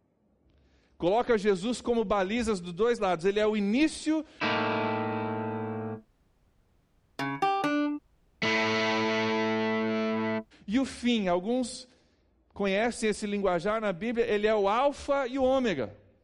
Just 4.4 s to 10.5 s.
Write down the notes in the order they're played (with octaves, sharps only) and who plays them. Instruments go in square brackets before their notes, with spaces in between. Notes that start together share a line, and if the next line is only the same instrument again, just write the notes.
[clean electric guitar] A2 A#3 D#4 E4
[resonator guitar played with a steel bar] C#3
G4
D4
[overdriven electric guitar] A3 E4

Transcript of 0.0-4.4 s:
Coloca Jesus como balizas dos dois lados. Ele é o início